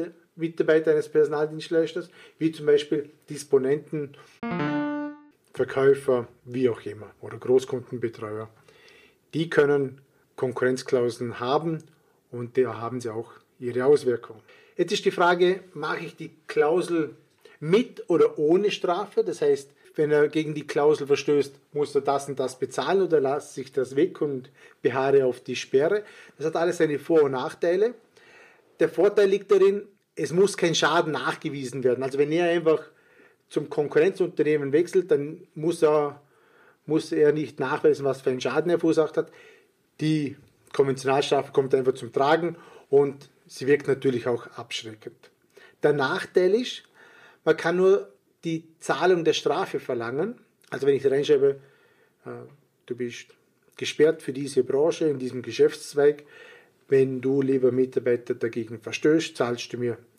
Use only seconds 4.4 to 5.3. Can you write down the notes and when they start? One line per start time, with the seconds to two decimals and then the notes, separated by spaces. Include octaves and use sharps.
4.43 A#3
4.51 F3
4.59 D3
4.67 D4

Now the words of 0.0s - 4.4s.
Mitarbeiter eines Personaldienstleisters, wie zum Beispiel Disponenten,